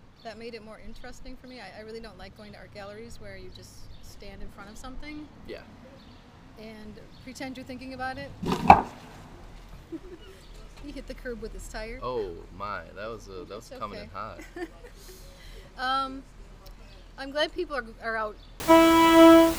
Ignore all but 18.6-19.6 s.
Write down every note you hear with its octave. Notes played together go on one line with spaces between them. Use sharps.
E4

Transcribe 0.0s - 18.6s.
that made it more interesting for me. I, I really don't like going to art galleries where you just stand in front of something Yeah. And pretend you're thinking about it. he hit the curb with his tire. Oh my, that was uh, that was It's coming in hot. Um, I'm glad people are, are out